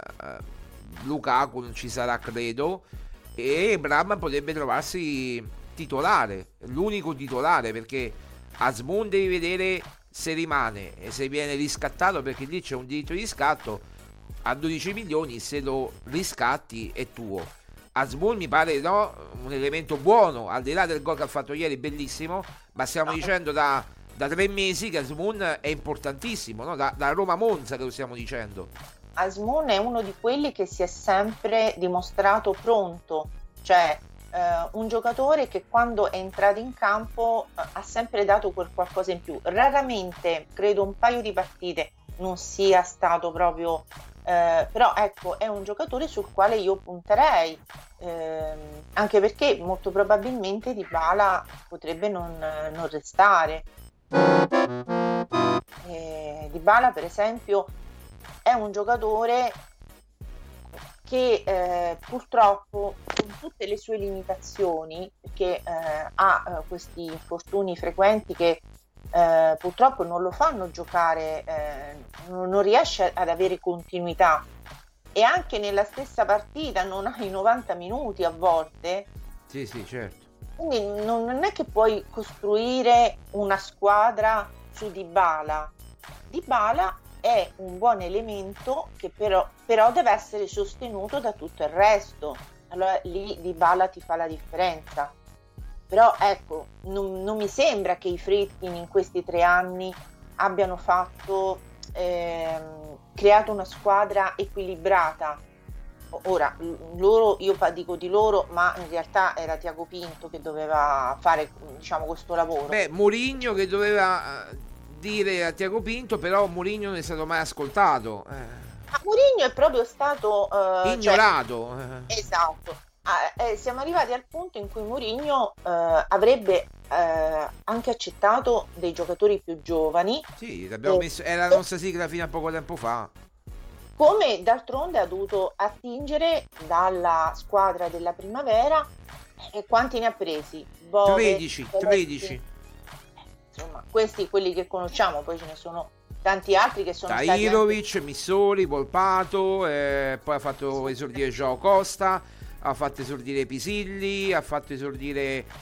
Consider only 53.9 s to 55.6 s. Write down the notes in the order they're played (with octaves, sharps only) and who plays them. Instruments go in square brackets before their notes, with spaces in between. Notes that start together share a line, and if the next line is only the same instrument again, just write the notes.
[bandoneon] D#3 F3 F#3 C#4 B4
C4 E4 F4 C#5 D5
B2
F3 A#3
G2 B2 E4 F4 D#6